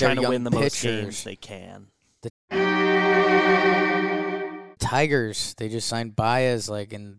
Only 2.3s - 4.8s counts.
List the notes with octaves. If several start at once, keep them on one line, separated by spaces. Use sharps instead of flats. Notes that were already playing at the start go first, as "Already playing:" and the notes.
F#3 D#4 F#4 G4